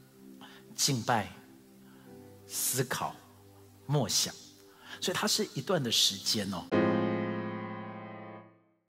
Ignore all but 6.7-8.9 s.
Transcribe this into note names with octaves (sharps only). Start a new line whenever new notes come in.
A2 F3 G#3 C4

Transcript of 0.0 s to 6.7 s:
敬拜、思考、默想，所以它是一段的时间哦。